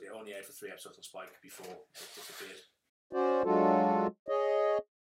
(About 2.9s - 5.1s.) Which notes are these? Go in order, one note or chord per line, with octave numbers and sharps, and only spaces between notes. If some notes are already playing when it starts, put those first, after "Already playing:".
C#4 F#4 C5 D5
F#3 G#3 D4 F4 F#4 A4
G#4 C#5 D#5